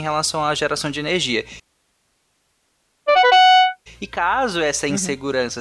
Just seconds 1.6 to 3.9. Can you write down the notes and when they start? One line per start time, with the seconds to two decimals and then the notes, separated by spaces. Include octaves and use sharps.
3.08 D5
3.16 F#5
3.24 B4
3.32 F#5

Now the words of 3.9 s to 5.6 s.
E caso essa insegurança